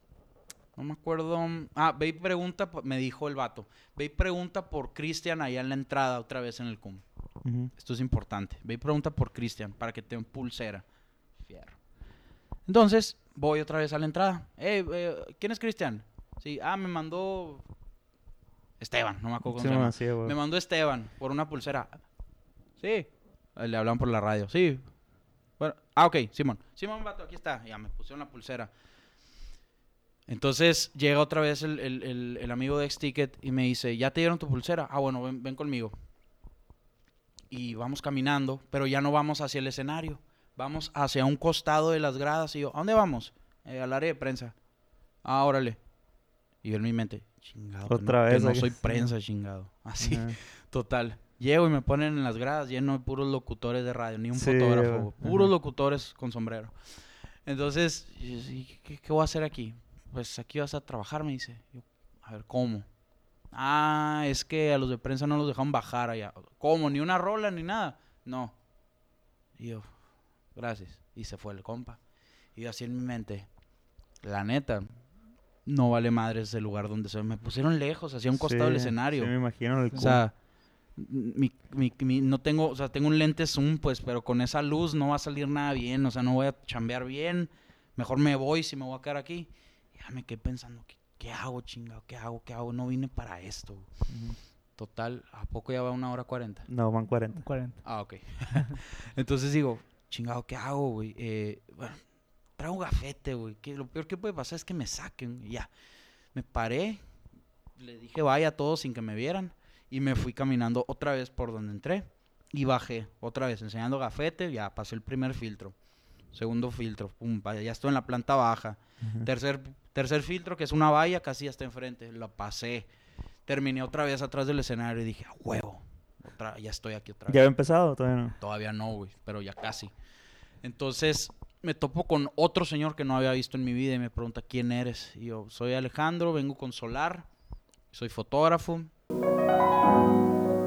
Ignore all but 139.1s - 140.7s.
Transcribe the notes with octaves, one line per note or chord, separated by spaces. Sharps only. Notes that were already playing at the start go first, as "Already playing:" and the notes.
Already playing: D#3 F#3 B3 D#4
C#5
D#5
F#5
B5
G#5
G#2 F#3 B3 D#4 F#5
D#5
C#5